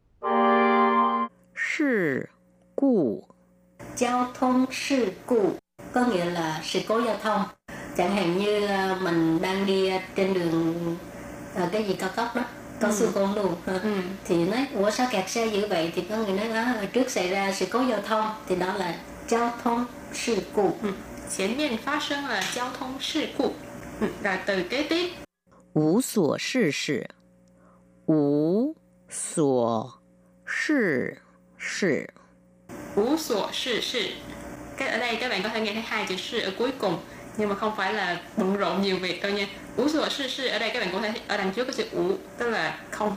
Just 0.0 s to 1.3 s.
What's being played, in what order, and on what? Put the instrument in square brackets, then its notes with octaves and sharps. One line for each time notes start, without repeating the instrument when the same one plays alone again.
[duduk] A#3 [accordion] G4 A#4 [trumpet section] G#4 D5 [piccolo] C6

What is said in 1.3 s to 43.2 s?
事故 giao thông sự故 có nghĩa là sự cố giao thông chẳng hạn như à, mình đang đi à, trên đường à, cái gì cao tốc đó có sự cố luôn ha. Ừ. thì nói ủa sao kẹt xe dữ vậy thì có người nói đó hồi trước xảy ra sự cố giao thông thì đó là giao thông sự故ừ. 前面发生了交通事故 ừ. rồi từ kế tiếp 无所事事无所事事 Ú sủa sự sự cái ở đây các bạn có thể nghe thấy hai chữ sự ở cuối cùng nhưng mà không phải là bận rộn nhiều việc đâu nha ú sủa sự sự ở đây các bạn cũng thấy ở đằng trước có chữ ú tức là không